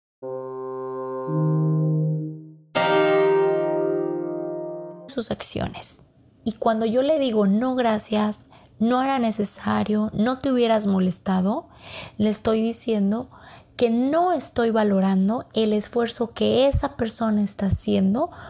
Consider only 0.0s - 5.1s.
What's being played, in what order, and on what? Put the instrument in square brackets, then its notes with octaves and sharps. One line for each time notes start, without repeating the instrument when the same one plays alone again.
[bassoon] C3
[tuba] D#3
[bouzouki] D#3 F3 D#4 G4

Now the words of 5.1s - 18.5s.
sus acciones. Y cuando yo le digo no gracias, no era necesario, no te hubieras molestado, le estoy diciendo que no estoy valorando el esfuerzo que esa persona está haciendo